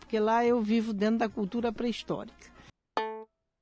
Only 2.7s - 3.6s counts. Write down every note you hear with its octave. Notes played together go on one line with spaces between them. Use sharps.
A3